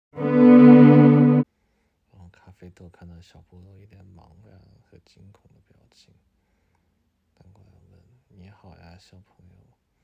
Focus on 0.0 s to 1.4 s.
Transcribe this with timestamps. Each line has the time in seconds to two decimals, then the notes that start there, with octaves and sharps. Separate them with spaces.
0.17 D3 B3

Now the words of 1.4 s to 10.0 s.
然后，咖啡豆看到小菠萝一脸茫然和惊恐的表情。：“你好呀，小朋友，